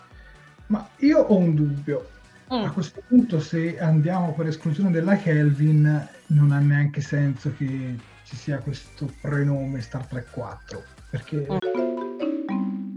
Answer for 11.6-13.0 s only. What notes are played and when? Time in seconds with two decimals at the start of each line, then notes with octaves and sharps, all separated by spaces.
11.62 F#4 A4 C#5 F5
11.75 B3 F4 C5 E5
11.97 G4 B5
12.20 C#4 D#4 E4 C#5 D5
12.49 G3 B3 C4